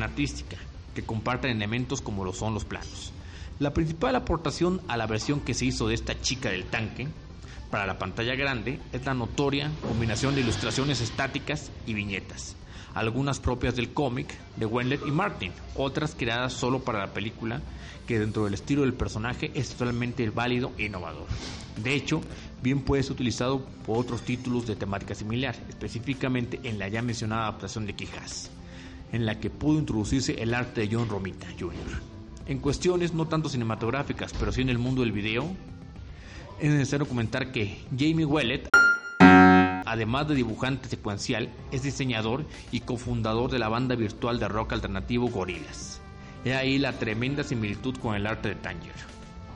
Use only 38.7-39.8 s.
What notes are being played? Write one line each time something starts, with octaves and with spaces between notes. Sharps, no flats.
F6
F#2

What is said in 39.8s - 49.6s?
además de dibujante secuencial, es diseñador y cofundador de la banda virtual de rock alternativo Gorillaz. He ahí la tremenda similitud con el arte de Tanger.